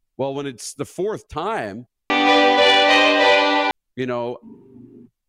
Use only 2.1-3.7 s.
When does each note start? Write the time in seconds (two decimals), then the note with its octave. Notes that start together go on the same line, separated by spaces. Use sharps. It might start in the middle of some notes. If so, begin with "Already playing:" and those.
Already playing: B3 D4 G4
2.26 B4 D5
2.57 D4 G4 B4 D5
2.88 C5 D#5
3.18 D4 G4 B4 D5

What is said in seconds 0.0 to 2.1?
Well, when it's the fourth time,